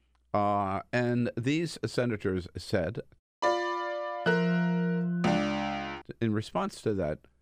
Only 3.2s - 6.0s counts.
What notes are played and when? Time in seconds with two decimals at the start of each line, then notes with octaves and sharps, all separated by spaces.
3.42 F4 D5 B5
4.26 F3 F4 A#4 E5 F#6
5.24 C#2 D4